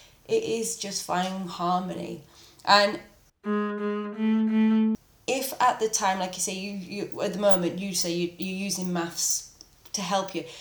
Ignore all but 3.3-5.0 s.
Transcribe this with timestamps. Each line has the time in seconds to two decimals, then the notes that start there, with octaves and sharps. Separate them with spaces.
3.45 G#3
3.80 G#3
4.15 A3
4.49 A3